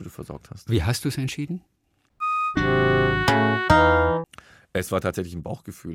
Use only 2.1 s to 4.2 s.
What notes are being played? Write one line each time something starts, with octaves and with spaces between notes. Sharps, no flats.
D#6
G#1 C3 F#3 D4 F#4
A2 C#3 A3
E2 E3 D#4 F5